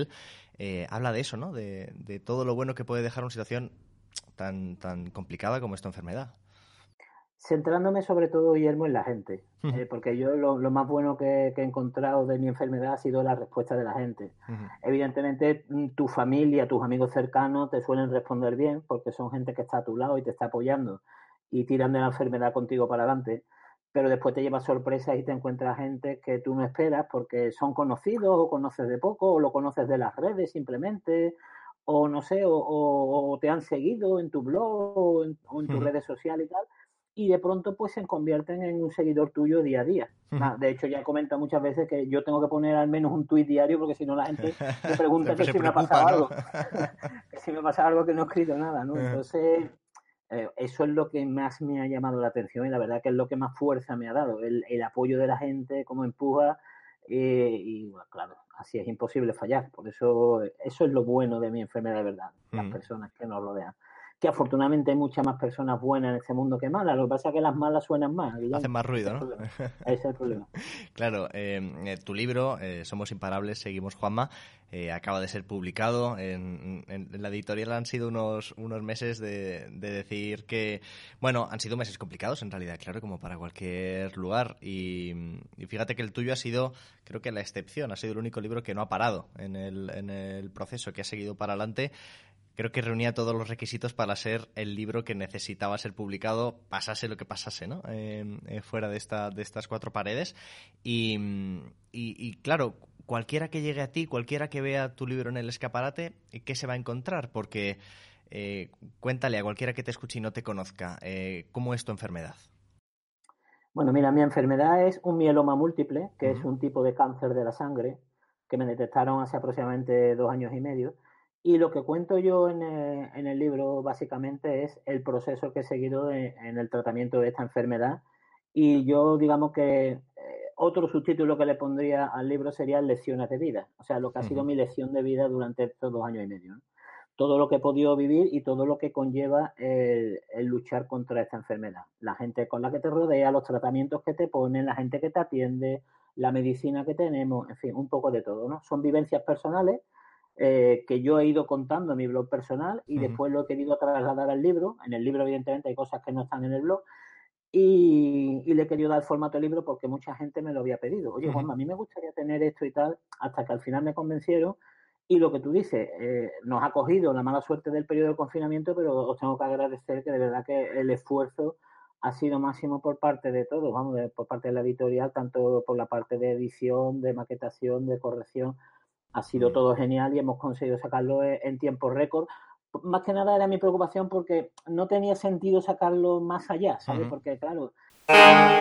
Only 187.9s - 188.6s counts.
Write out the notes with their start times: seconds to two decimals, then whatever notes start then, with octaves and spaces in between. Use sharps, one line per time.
188.09 D#3
188.12 G#3
188.14 D3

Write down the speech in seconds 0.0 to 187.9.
él, eh, habla de eso, ¿no? De, de todo lo bueno que puede dejar una situación tan, tan complicada como esta enfermedad. Centrándome sobre todo, Guillermo, en la gente, eh, porque yo lo, lo más bueno que, que he encontrado de mi enfermedad ha sido la respuesta de la gente. Evidentemente, mm, tu familia, tus amigos cercanos te suelen responder bien porque son gente que está a tu lado y te está apoyando y tiran de la enfermedad contigo para adelante. Pero después te llevas sorpresas y te encuentras gente que tú no esperas porque son conocidos o conoces de poco o lo conoces de las redes simplemente o no sé, o, o- o te han seguido en tu blog o en, o en tus redes sociales y tal y de pronto pues se convierten en un seguidor tuyo día a día. De hecho, ya he comentado muchas veces que yo tengo que poner al menos un tuit diario porque si no la gente me pregunta que si me ha pasado ¿no? algo. que si me ha pasado algo que no he escrito nada, ¿no? Entonces, eh, eso es lo que más me ha llamado la atención y la verdad que es lo que más fuerza me ha dado, el, el apoyo de la gente, cómo empuja eh, y, bueno, claro, así es imposible fallar. Por eso, eso es lo bueno de mi enfermedad de verdad, las Mm. personas que nos rodean. Que afortunadamente hay muchas más personas buenas en este mundo que malas, lo que pasa es que las malas suenan más. Hacen más ruido, ¿no? Ese es el problema. Claro, eh, eh, tu libro, eh, Somos Imparables, Seguimos Juanma, eh, acaba de ser publicado. En, en- en la editorial han sido unos, unos meses de, de decir que, bueno, han sido meses complicados en realidad, claro, como para cualquier lugar. Y, y fíjate que el tuyo ha sido, creo que la excepción, ha sido el único libro que no ha parado en el, en el proceso, que ha seguido para adelante. Creo que reunía todos los requisitos para ser el libro que necesitaba ser publicado, pasase lo que pasase, ¿no? Eh, eh, fuera de, esta, de estas cuatro paredes. Y, y, y, claro, cualquiera que llegue a ti, cualquiera que vea tu libro en el escaparate, ¿qué se va a encontrar? Porque Eh, cuéntale a cualquiera que te escuche y no te conozca, eh, ¿cómo es tu enfermedad? Bueno, mira, mi enfermedad es un mieloma múltiple, que es un tipo de cáncer de la sangre, que me detectaron hace aproximadamente dos años y medio. Y lo que cuento yo en el, libro básicamente es el proceso que he seguido en el tratamiento de esta enfermedad. Y yo, digamos que eh, otro subtítulo que le pondría al libro sería Lecciones de vida, o sea, lo que ha sido mi lección de vida durante estos dos años y medio. Todo lo que he podido vivir y todo lo que conlleva el, luchar contra esta enfermedad. La gente con la que te rodea, los tratamientos que te ponen, la gente que te atiende, la medicina que tenemos, en fin, un poco de todo, ¿no? Son vivencias personales eh, que yo he ido contando en mi blog personal y después lo he querido trasladar al libro. En el libro, evidentemente, hay cosas que no están en el blog. Y, le he querido dar formato libro porque mucha gente me lo había pedido. Oye, Juan, a mí me gustaría tener esto y tal, hasta que al final me convencieron. Y lo que tú dices, eh, nos ha cogido la mala suerte del periodo de confinamiento, pero os tengo que agradecer que de verdad que el esfuerzo ha sido máximo por parte de todos, vamos, por parte de la editorial, tanto por la parte de edición, de maquetación, de corrección. Ha sido todo genial y hemos conseguido sacarlo en tiempo récord. Más que nada era mi preocupación porque no tenía sentido sacarlo más allá, ¿sabes? Porque, claro,